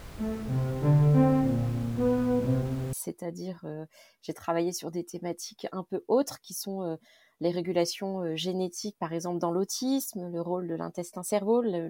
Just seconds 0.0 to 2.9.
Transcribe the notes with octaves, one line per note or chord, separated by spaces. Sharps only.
A3
C3
D3
C4
A#2
B3
C3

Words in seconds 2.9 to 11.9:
c'est-à-dire euh, j'ai travaillé sur des thématiques un peu autres qui sont euh, les régulations euh, génétiques, par exemple dans l'autisme, le rôle de l'intestin-cerveau, le,